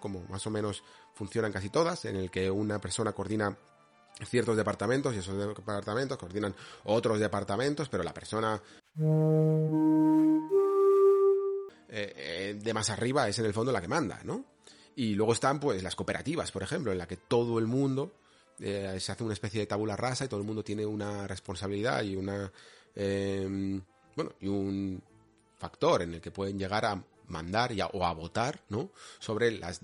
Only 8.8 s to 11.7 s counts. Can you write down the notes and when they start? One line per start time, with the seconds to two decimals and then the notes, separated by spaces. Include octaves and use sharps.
8.96 D#3
9.70 D#4
10.51 G4